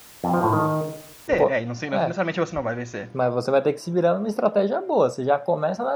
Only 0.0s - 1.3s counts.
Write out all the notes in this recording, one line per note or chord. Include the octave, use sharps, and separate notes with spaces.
F2
F3
A2
D#3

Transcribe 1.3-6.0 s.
vencer. Po... É, não, sei, é. necessariamente você não vai vencer. Mas você vai ter que se virar numa estratégia boa. Você já começa na